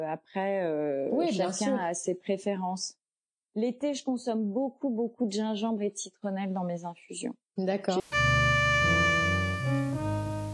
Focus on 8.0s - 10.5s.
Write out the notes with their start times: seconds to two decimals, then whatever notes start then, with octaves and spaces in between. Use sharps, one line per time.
8.13 D2 B2 D5
8.80 F2 E3
9.22 F#2
9.61 C3 C#4
9.95 G#1 D#4